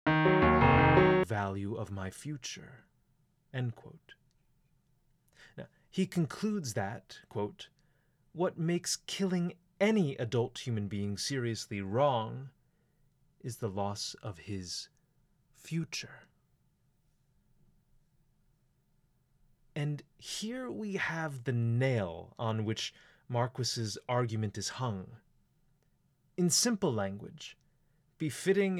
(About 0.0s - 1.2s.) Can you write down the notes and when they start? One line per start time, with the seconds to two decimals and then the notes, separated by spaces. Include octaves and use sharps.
0.07 D#3
0.25 F#3
0.42 D#2
0.61 F1
0.78 D#3
0.97 F#3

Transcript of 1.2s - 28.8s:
value of my future. Now, he concludes that, quote, what makes killing any adult human being seriously wrong is the loss of his future. And here we have the nail on which Marquis's argument is hung. In simple language, befitting